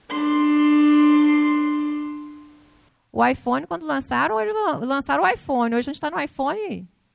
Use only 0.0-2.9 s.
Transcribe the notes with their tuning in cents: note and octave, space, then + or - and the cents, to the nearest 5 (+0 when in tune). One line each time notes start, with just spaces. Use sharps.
D4 +20 C6 +0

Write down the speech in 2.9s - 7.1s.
o iPhone, quando lançaram, eles lançaram o iPhone. Hoje a gente está no iPhone